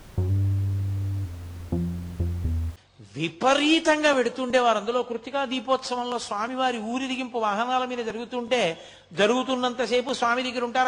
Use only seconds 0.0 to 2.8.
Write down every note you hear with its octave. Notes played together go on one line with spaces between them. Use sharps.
F#2
G2
F2
F2
F2
E2